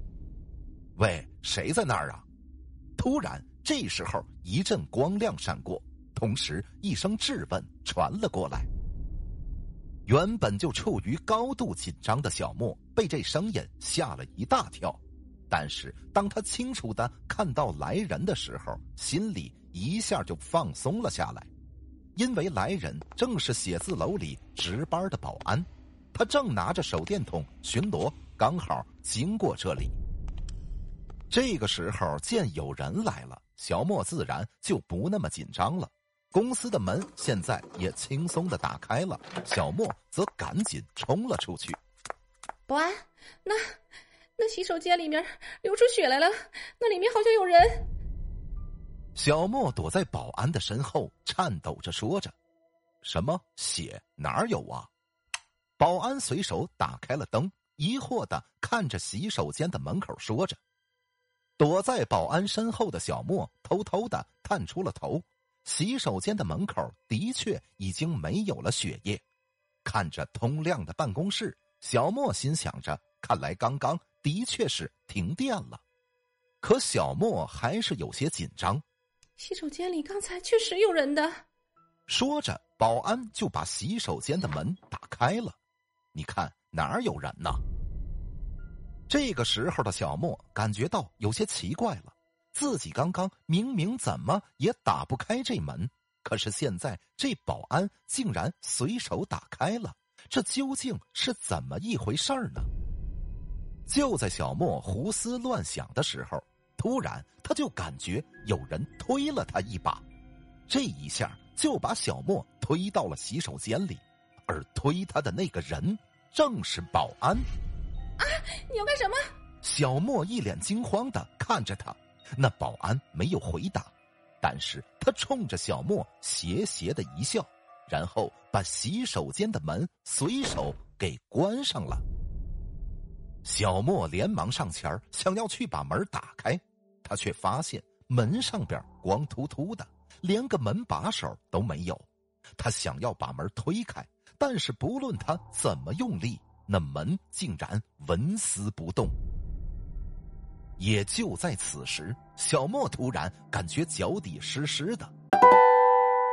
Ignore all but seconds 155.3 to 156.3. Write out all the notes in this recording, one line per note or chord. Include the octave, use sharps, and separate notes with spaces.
G5
B4
A5